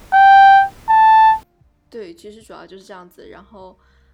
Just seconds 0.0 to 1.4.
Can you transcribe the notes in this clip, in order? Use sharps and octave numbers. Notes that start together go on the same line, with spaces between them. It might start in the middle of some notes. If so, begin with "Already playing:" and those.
G5
A5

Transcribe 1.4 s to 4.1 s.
对，其实主要就是这样子，然后